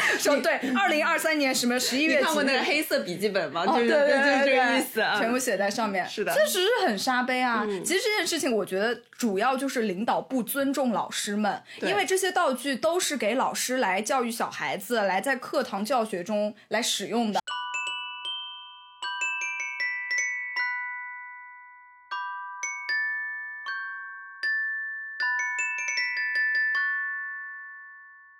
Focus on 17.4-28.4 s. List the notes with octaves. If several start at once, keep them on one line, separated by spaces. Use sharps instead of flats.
B5 D6 F#6 F#7
E7
F#7
G7
B5 D6 G6 F#7
E7
D7
C#7
B6
B6
C#7
B5 F#6 B6
B5 D6 G6
C#7
A6
C#6 G6
A6
B5 F#6 A6
C#7
E7
D7
C#7
B6
A6
A6
A6
C#6 F#6 A6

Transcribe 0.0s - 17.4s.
说对，二零二三年什么十一月几你看过那个黑色笔记本吗？哦，就是对对就这个意思啊。全部写在上面。是的嗯确实是很沙杯啊。其实这件事情，我觉得主要就是领导不尊重老师们，因为这些道具都是给老师来教育小孩子，来在课堂教学中来使用的。